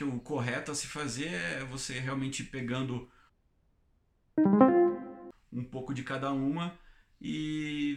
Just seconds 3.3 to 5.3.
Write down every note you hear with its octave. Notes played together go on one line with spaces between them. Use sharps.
D#4
G3
G#3
C4
F4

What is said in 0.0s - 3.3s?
o correto a se fazer é você realmente pegando